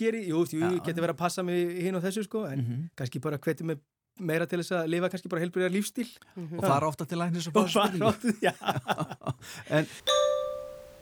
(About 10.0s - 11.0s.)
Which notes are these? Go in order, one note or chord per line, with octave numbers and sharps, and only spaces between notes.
C5 D5 D6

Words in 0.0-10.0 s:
gera? Jú, jú, Já, geti verið að passa mig hinn og þessu sko, en Mhm. kannski bara hvetja mig meira til þess að lifa kannski bara heilbyrjar lífstíl og fara ofta til læknis og fara ofta, já. En,